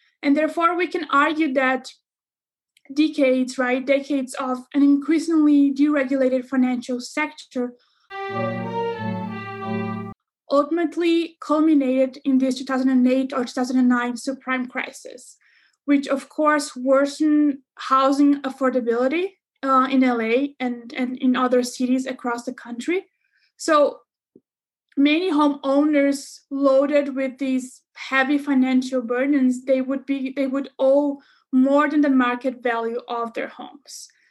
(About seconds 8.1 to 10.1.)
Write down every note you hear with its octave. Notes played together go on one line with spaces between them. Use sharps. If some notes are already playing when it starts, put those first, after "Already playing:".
Already playing: G4
A#2 F#3
A#4
A2 F#3 A4
G4
A2 F#3 G4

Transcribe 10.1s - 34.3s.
ultimately culminated in this 2008 or 2009 subprime crisis, which of course worsened housing affordability uh, in LA and, and in other cities across the country. So many homeowners loaded with these heavy financial burdens, they would be they would owe more than the market value of their homes.